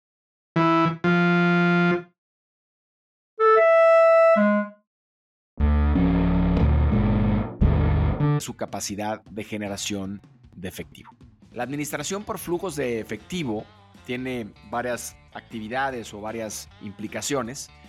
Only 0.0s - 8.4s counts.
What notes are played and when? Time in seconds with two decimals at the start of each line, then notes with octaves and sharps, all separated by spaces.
0.56 E3
1.04 F3
3.40 A4
3.57 E5
4.36 G#3
5.60 D2
5.95 D1 F3 C#4
6.60 D2 A#2
6.92 G1 A#2 G#3
7.61 G#1 D#2 D3 G3
8.20 D3